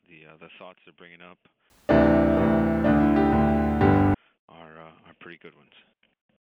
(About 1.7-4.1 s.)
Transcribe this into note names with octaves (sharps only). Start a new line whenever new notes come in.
D2 C3 E3 D4
D2 C3 E3
D2 D3 D4
E4
G4
D2 D3
G1 G2 D3 G4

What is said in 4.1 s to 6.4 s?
are uh, are pretty good ones.